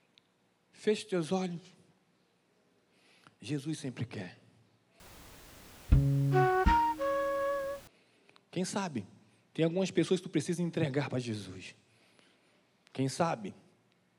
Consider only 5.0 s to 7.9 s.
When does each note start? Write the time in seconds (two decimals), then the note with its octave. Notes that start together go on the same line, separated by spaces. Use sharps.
5.92 C#3
6.33 F#4
6.66 D#4 A#5
6.99 C#5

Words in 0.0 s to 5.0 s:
Feche teus olhos. Jesus sempre quer.